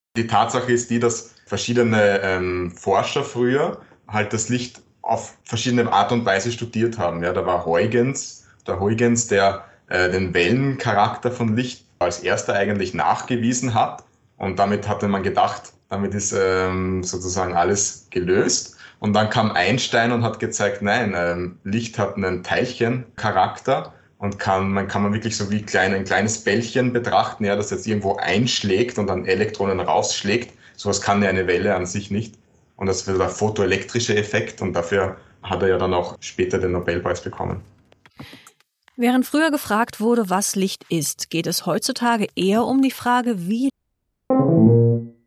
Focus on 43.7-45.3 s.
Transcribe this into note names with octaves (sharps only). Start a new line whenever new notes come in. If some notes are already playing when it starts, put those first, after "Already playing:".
C4
C#3
E3
A2
A#2